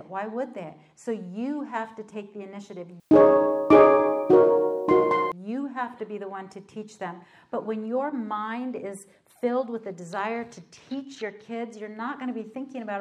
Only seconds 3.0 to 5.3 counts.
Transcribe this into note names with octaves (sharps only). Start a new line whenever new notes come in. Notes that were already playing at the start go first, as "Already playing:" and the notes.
D#4 G#4 C#5
D#4 G#4 C#5 D6
D#4 F#4 A#4 C#5
D#4 F#4 A#4 C#5 C6
C6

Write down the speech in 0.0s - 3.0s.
Why would they? So you have to take the initiative.